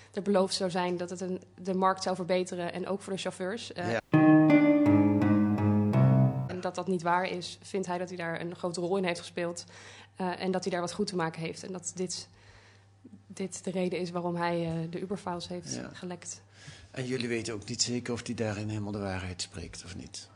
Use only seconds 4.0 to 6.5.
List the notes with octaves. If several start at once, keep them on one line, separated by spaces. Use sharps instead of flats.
D#3
D4
G#2
G#2
G#2
C2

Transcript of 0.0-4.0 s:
er beloofd zou zijn dat het een, de markt zou verbeteren en ook voor de chauffeurs. Eh, Ja.